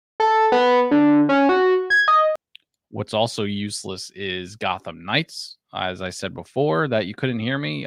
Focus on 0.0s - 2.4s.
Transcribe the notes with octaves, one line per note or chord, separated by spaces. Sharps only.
A4
B3
D3
C#4
F#4
G#6
D#5